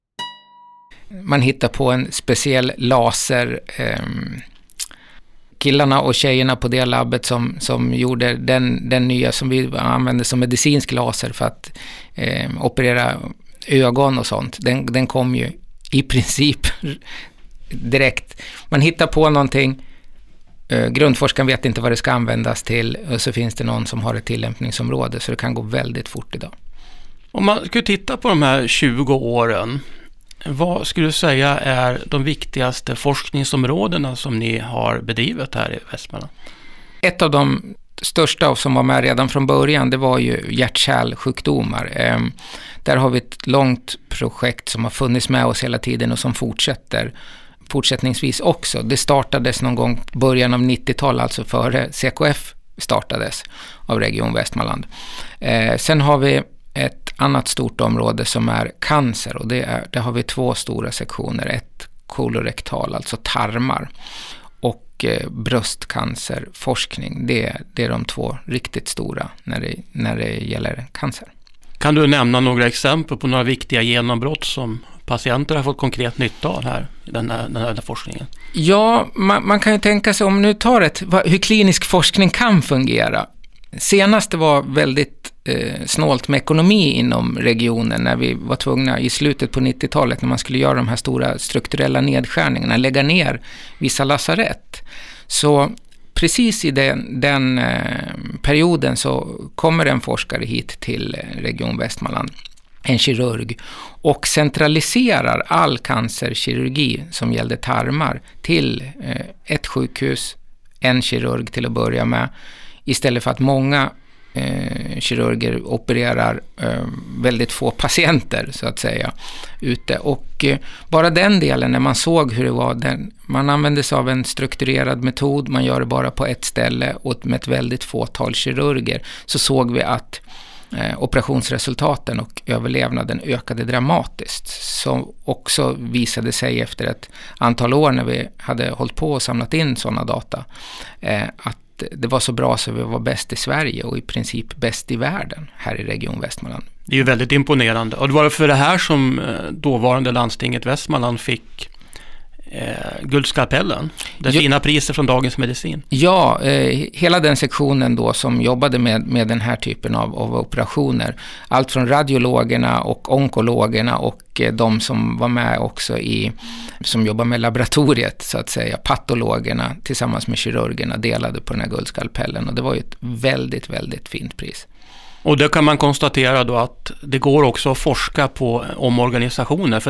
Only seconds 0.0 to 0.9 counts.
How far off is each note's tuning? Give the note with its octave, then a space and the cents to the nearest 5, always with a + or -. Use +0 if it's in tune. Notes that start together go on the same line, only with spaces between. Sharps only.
B5 -30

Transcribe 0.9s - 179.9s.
man hittar på en speciell laser eh, killarna och tjejerna på det labbet som, som gjorde den, den nya som vi använde som medicinsk laser för att eh, operera ögon och sånt. Den, den kom ju i princip direkt. Man hittar på någonting, eh, grundforskaren vet inte vad det ska användas till och så finns det någon som har ett tillämpningsområde så det kan gå väldigt fort idag. Om man skulle titta på de här 20 åren, vad skulle du säga är de viktigaste forskningsområdena som ni har bedrivit här i Västmanland? Ett av de största och som var med redan från början, det var ju hjärt-kärlsjukdomar. Ehm, där har vi ett långt projekt som har funnits med oss hela tiden och som fortsätter fortsättningsvis också. Det startades någon gång början av 90-talet, alltså före CKF startades av Region Västmanland. Ehm, sen har vi ett annat stort område som är cancer och det är, där har vi två stora sektioner. Ett kolorektal, alltså tarmar och eh, bröstcancerforskning. Det, det är de två riktigt stora när det, när det gäller cancer. Kan du nämna några exempel på några viktiga genombrott som patienter har fått konkret nytta av här, i den här, den här forskningen? Ja, man, man, kan ju tänka sig om nu tar ett, hur klinisk forskning kan fungera. Senast det var väldigt eh, snålt med ekonomi inom regionen när vi var tvungna i slutet på 90-talet när man skulle göra de här stora strukturella nedskärningarna, lägga ner vissa lasarett. Så precis i den, den eh, perioden så kommer en forskare hit till eh, Region Västmanland en kirurg och centraliserar all cancerkirurgi som gällde tarmar till eh, ett sjukhus, en kirurg till att börja med, istället för att många eh, kirurger opererar eh, väldigt få patienter så att säga ute. Och eh, bara den delen när man såg hur det var, den, man använde sig av en strukturerad metod, man gör det bara på ett ställe och med ett väldigt fåtal kirurger, så såg vi att eh, operationsresultaten och överlevnaden ökade dramatiskt. Som också visade sig efter ett antal år när vi hade hållit på och samlat in sådana data, eh, att det var så bra så vi var bäst i Sverige och i princip bäst i världen här i Region Västmanland. Det är ju väldigt imponerande. Och det var för det här som eh, dåvarande landstinget Västmanland fick eh, Guldskalpellen, det fina priset från Dagens Medicin. Ja, eh, hela den sektionen då som jobbade med, med den här typen av, av operationer. Allt från radiologerna och onkologerna och eh, de som var med också i, som jobbar med laboratoriet så att säga, patologerna tillsammans med kirurgerna delade på den här Guldskalpellen och det var ju ett väldigt, väldigt fint pris. Och då kan man konstatera då att det går också att forska på omorganisationer, för